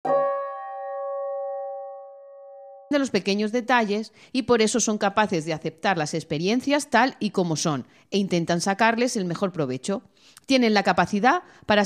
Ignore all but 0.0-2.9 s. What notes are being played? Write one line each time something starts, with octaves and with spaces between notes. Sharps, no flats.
C#5 D#5 G5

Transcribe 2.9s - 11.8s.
de los pequeños detalles y por eso son capaces de aceptar las experiencias tal y como son e intentan sacarles el mejor provecho. Tienen la capacidad para